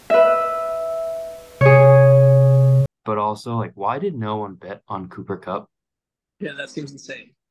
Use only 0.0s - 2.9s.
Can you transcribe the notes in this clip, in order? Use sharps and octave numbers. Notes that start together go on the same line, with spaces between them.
B4 E5
C3 G#4 C#5